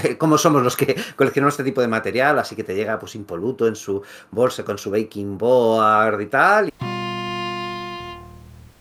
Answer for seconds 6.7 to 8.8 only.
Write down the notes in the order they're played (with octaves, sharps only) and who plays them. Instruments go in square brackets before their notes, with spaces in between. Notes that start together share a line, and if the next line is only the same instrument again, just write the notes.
[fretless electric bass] B2 G3 [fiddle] F4
[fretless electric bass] D#1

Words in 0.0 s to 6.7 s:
cómo somos los que coleccionamos este tipo de material, así que te llega pues impoluto en su bolsa con su baking board y tal.